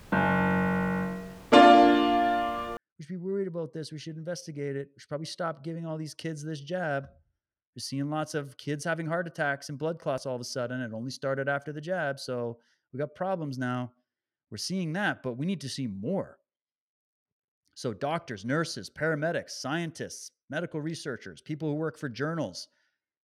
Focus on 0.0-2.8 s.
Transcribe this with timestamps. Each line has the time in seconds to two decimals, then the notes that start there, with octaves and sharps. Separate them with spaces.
0.12 F#1
1.52 A#3 D4 F4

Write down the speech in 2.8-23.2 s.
we should be worried about this. We should investigate it. We should probably stop giving all these kids this jab we're seeing lots of kids having heart attacks and blood clots all of a sudden it only started after the jab so we got problems now we're seeing that, but we need to see more. So, doctors, nurses, paramedics, scientists, medical researchers, people who work for journals,